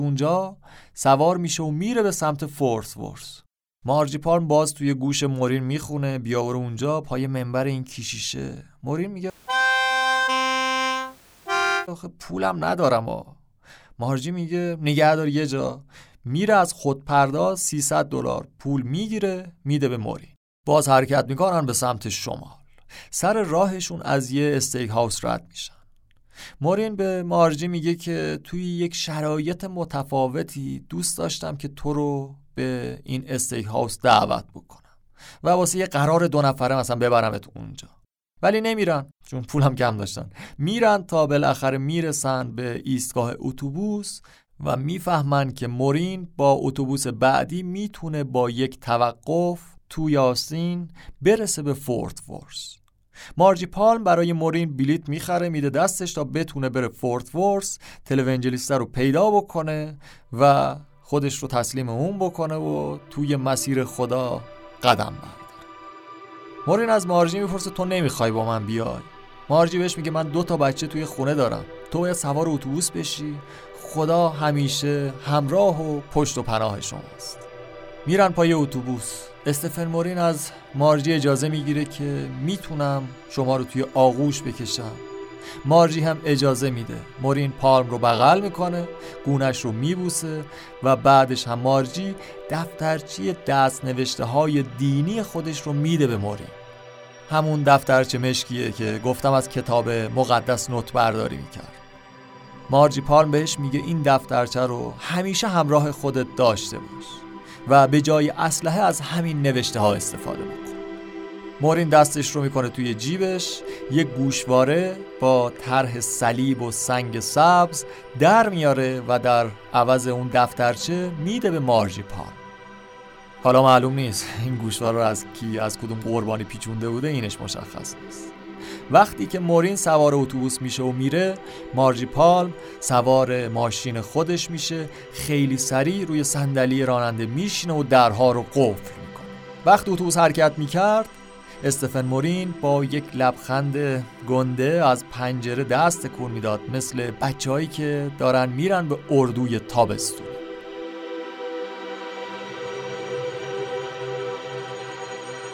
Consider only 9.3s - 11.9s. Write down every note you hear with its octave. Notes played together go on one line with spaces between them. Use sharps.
C5 G5
C4
F4 G4